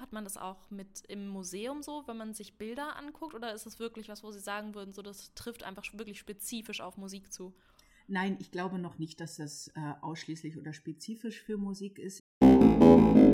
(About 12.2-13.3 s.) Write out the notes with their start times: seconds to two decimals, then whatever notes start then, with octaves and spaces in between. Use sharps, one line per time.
12.41 C2
12.60 A1
12.80 E2
12.96 A1
13.14 G#1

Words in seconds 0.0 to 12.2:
Hat man das auch mit im Museum so, wenn man sich Bilder anguckt? Oder ist es wirklich was, wo Sie sagen würden, so das trifft einfach wirklich spezifisch auf Musik zu? Nein, ich glaube noch nicht, dass das äh, ausschließlich oder spezifisch für Musik ist.